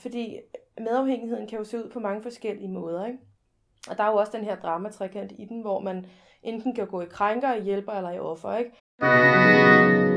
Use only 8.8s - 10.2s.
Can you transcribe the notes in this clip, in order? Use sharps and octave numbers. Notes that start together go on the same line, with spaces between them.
C#3 B3 F#4 B4 D#5
B2
C#3
C#3 F#3
D#3 G#3
C#3 F#3
B2 D#3